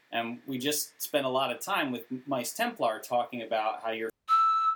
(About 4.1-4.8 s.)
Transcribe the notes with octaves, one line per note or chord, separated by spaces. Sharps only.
E6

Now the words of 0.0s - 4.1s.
And we just spent a lot of time with Mice Templar talking about how your